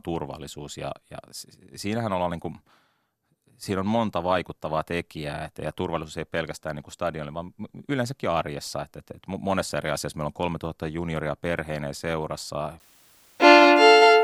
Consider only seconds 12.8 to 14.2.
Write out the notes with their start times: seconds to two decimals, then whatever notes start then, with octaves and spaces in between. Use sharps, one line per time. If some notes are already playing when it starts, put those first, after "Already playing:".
13.41 D4 F4
13.78 A4 F5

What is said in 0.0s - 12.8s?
turvallisuus ja, ja si- siinähän ollaan niin kuin, siinä on monta vaikuttavaa tekijää, että, ja turvallisuus ei pelkästään niin kuin stadionilla, vaan yleensäkin arjessa. Että, että, että monessa eri asiassa meillä on 3000 junioria perheineen seurassa,